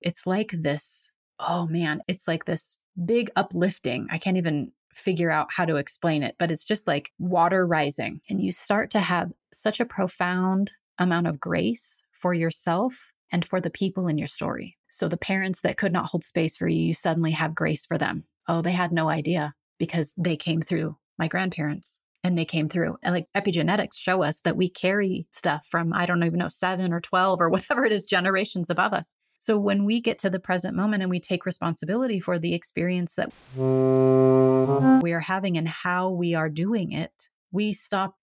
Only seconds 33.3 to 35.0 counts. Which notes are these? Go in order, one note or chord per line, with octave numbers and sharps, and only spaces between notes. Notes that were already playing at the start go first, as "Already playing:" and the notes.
C3
C#3
C4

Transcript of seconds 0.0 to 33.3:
it's like this, oh man, it's like this big uplifting. I can't even figure out how to explain it, but it's just like water rising. And you start to have such a profound amount of grace for yourself and for the people in your story. So the parents that could not hold space for you, you suddenly have grace for them. Oh, they had no idea because they came through my grandparents and they came through. And like epigenetics show us that we carry stuff from, I don't even know, seven or 12 or whatever it is, generations above us. So when we get to the present moment and we take responsibility for the experience that